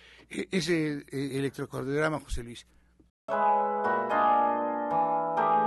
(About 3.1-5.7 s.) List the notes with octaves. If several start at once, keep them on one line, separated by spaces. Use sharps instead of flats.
G#3 B4 C#5 E5
A#2 F#4 E5 B5
D4 F4 D#5 G#5
E3
A3 G4 G#4 A#4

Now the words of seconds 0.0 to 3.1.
ese eh, electrocardiograma, José Luis?